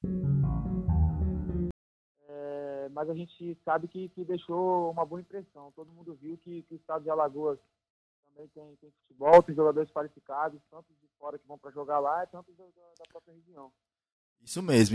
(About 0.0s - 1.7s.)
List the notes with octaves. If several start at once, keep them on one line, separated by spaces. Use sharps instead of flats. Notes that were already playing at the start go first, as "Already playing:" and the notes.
F#3
C#3
A1
F#3
D#2
D2
F#3
D2
F3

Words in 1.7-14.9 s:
é, mas a gente sabe que, que deixou uma boa impressão. Todo mundo viu que, que o estado de Alagoas também tem, tem futebol, tem jogadores qualificados, tanto de fora que vão para jogar lá, tanto da, da, própria região. Isso mesmo.